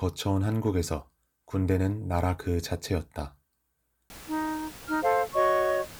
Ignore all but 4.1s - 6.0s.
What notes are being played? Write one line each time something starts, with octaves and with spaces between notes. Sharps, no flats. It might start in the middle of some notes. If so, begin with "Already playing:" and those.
D#4
D#4 F6
A4 C5 F5
F#4 C#5 D#5 C#6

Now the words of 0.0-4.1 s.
거쳐온 한국에서 군대는 나라 그 자체였다.